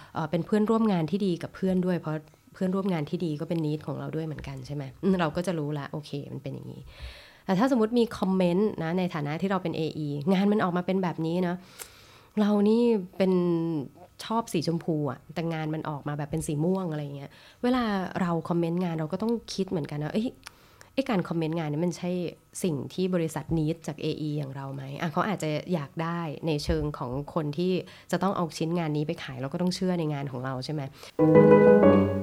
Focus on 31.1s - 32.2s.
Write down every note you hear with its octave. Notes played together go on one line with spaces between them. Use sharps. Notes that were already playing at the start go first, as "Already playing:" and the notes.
D#3 B4
G#3 B4
G#3 B4
G#3
G2 C#5